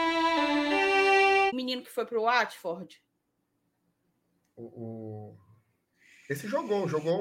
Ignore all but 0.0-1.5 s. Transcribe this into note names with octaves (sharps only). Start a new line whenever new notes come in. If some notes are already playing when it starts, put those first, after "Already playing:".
Already playing: E4
D4
G4